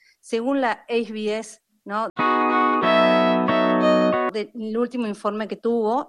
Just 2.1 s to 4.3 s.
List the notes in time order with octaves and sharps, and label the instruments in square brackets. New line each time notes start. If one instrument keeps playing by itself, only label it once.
[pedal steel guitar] B3 D#4 G#4 [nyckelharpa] F#4
[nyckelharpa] F#4
[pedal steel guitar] F#3 B3 D#4 A4 C#5 [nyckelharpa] E5
[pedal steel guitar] F#3 B3 D#4 A4 C#5 [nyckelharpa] E5
[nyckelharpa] D#5
[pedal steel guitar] B3 F#4 C#5